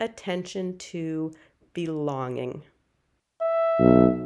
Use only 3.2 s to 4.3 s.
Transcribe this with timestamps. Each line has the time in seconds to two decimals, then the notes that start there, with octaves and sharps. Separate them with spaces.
3.41 E5
3.79 B1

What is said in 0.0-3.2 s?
attention to belonging.